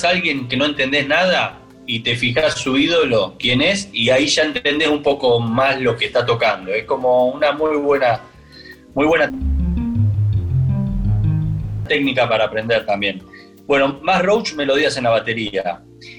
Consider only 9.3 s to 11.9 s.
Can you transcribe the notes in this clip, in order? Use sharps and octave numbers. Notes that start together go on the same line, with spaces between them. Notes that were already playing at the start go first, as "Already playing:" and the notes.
Already playing: C4
C#2
F3
A#3
G#2
G#2
F2
C3
G3
F1
G#2
D#3
G#1
G#1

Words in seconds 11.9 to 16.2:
técnica para aprender también. Bueno, más Roach, melodías en la batería.